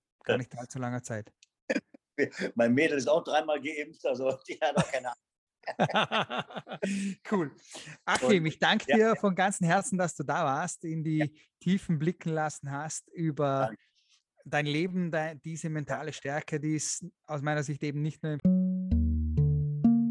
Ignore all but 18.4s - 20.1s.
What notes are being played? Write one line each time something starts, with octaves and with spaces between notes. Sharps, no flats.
F#3
D#2
D3
A#3